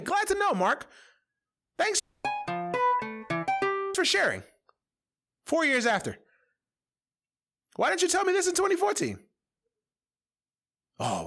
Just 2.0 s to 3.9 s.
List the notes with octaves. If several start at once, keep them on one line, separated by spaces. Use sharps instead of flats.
G#5
F3
B4
A3
E3
G5
G4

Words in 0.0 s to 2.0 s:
Glad to know, Mark. Thanks